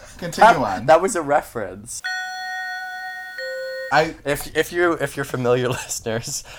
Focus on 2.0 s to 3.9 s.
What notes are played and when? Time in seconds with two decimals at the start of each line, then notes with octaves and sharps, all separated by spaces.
2.04 F#5 F#6 A#6
3.38 C5 A#6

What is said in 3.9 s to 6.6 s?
I- if if you if you're familiar listeners,